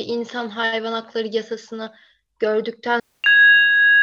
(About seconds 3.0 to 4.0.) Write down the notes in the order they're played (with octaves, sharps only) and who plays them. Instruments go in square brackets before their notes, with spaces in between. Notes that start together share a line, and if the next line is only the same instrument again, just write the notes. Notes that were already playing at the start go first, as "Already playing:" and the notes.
[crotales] G#6 F7